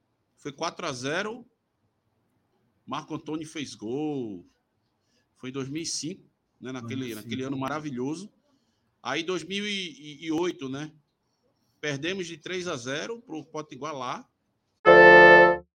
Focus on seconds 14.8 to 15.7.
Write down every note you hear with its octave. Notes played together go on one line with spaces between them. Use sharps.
D2 F3 A4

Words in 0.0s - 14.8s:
foi 4 a 0 Marco Antônio fez gol. Foi em 2005, né? Naquele, 2005. naquele ano maravilhoso. Aí, 2008, né? Perdemos de 3 a 0 para o Potiguar lá.